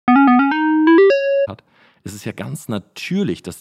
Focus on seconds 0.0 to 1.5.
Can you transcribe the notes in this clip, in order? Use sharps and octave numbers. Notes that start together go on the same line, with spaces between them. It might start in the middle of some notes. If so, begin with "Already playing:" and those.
B3
C#4
B3
C#4
D#4
E4
G4
C#5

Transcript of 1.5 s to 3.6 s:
hat, ist es ja ganz natürlich, dass